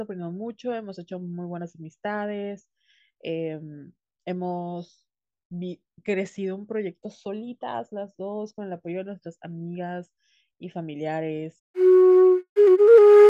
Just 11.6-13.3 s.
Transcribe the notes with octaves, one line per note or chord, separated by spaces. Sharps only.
F#4
G#4
F#4
G#4
A#4
G#4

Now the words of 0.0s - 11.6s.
aprendido mucho, hemos hecho muy buenas amistades, em, hemos vi- crecido un proyecto solitas las dos con el apoyo de nuestras amigas y familiares